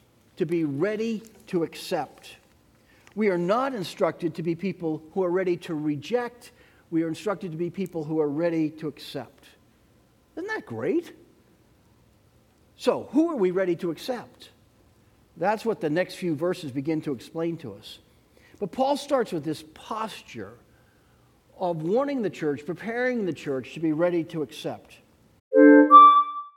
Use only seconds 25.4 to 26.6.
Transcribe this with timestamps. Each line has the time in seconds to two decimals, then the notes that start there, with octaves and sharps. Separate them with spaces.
25.53 D4 A4 C5
25.91 D6